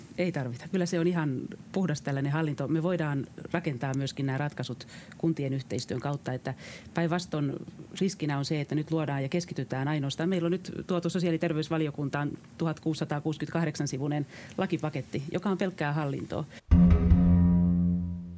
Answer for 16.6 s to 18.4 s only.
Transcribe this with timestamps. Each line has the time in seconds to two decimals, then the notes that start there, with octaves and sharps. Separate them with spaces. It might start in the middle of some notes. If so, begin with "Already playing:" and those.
16.71 F2
16.90 E2
17.10 F2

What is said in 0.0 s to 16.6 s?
Ei tarvita. Kyllä se on ihan puhdas tällainen hallinto. Me voidaan rakentaa myöskin nämä ratkaisut kuntien yhteistyön kautta, että päinvastoin riskinä on se, että nyt luodaan ja keskitytään ainoastaan. Meillä on nyt tuotu sosiaali- ja terveysvaliokuntaan 1668 sivuinen lakipaketti, joka on pelkkää hallintoa.